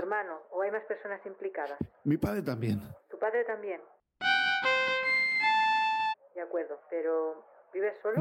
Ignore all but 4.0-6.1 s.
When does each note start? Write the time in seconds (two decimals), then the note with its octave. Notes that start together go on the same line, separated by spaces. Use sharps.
4.22 F#5 G5
4.64 C5
5.05 C7
5.42 A5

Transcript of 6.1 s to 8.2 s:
De acuerdo. Pero, ¿vives solo?